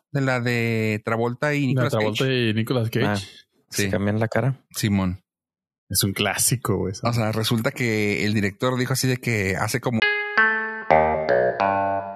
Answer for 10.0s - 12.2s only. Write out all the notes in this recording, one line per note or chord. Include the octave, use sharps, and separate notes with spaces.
G#4
A3
D#2
B1
G2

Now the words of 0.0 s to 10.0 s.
De la de Travolta y Nicolas Travolta y Nicolas Cage. Ah, ¿Se cambian la cara? Simón. Es un clásico, O sea, resulta que el director dijo así de que hace como